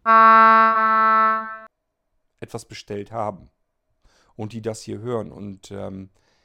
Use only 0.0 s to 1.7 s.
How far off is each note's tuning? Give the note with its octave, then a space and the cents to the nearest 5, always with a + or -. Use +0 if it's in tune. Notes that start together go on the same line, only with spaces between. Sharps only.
A3 +25
A3 +5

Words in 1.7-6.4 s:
etwas bestellt haben und die das hier hören. Und ähm,